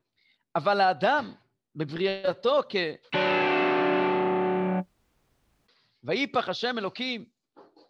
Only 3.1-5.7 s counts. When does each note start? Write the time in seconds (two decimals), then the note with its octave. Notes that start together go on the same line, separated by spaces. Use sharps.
3.14 F#3 D4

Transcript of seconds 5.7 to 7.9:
ויפח השם אלוקים,